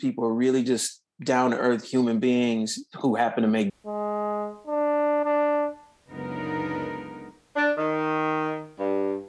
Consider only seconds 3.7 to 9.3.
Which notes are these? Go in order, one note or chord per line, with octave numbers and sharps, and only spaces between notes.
G#3
D4
D4
C#2 F#2 D3 B3 D#4 A#4
D4
D#3
G2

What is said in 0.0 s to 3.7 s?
people are really just down to earth human beings who happen to make